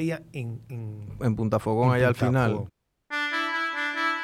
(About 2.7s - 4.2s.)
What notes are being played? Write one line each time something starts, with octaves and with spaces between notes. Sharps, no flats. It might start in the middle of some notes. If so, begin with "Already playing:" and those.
D4
E4
E4
D4
E4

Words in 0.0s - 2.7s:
en, en, Punta Fogón, allá al final.